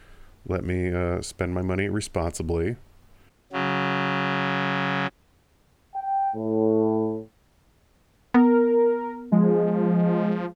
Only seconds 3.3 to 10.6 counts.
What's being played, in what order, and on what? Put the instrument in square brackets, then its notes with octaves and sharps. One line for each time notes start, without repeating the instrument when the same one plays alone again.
[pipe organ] C#3 F#3
[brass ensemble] G5
A2
[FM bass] B3 [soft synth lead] A#4
[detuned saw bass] F3 [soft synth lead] G#3